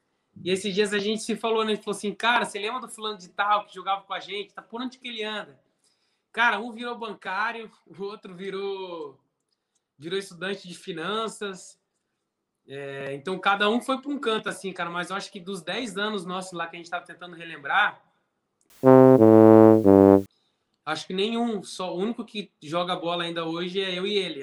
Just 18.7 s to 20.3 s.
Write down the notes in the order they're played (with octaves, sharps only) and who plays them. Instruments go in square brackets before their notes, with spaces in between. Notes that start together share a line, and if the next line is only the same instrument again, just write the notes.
[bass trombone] C3
A2
G2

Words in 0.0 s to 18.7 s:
E esses dias a gente se falou, né? Ele falou assim, cara, você lembra do fulano de tal que jogava com a gente? Tá por onde que ele anda? Cara, um virou bancário, o outro virou virou estudante de finanças. É, então cada um foi para um canto, assim, cara. Mas eu acho que dos 10 anos nossos lá que a gente estava tentando relembrar,